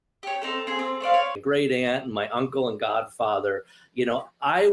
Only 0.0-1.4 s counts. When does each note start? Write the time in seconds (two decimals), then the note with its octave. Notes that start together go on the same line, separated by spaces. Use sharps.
0.23 G4 C#5
0.42 C4 D#4 A4
0.67 C4 G#4
0.79 C4
1.01 A3 C5 D5 F5
1.14 C#5